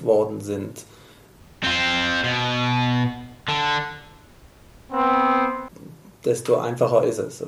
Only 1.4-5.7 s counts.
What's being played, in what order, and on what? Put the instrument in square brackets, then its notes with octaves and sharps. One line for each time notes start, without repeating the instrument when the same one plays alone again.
[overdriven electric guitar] C4 F4
B2
D3
[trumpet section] B3 C4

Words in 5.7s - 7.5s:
desto einfacher ist es.